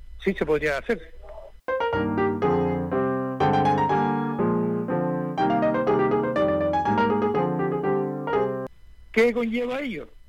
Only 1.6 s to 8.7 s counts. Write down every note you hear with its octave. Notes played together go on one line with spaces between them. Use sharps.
C5
A#4
G2 D#3 A#3 A#4
G4
F2 D3 F3 C4 G#4
C3 G3 C4
G2 D3 G#3 C4 G5
G5
G#5
A#5
D3 G3 A#3 G#5
A#2 F3 G#3
D3 F3 C4
C3 D#3 G3 A#3 G5
F5
D#5
C5
C3 D#3 G3 A#3 G#4
G4
G#4
C5
F2 D#3 G3 D5
D5
D5
G#5
G#2 G3 A#3 G#5
A#4
G#4
G#4
D3 F3 C4 G#4
G4
G#4
D3 G3 C4 G4
A#4
C3 G3 C4 G#4